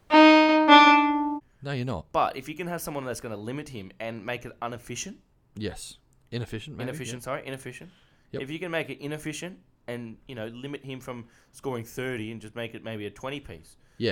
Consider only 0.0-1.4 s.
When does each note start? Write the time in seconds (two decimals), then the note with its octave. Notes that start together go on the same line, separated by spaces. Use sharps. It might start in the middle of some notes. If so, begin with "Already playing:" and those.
0.11 D#4
0.69 D4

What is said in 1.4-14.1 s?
no, you're not. but if you can have someone that's going to limit him and make it inefficient, Yes. Inefficient, maybe. inefficient, sorry, inefficient. Yep. If you can make it inefficient and you know limit him from scoring thirty and just make it maybe a twenty piece, Yeah.